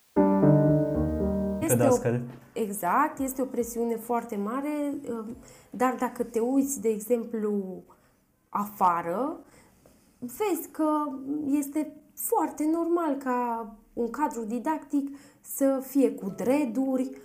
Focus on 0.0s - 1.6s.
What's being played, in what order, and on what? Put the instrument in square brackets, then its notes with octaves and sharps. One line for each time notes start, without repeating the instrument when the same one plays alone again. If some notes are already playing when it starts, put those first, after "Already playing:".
[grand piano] G3 D4
D3 D#4
D3
D#2
G3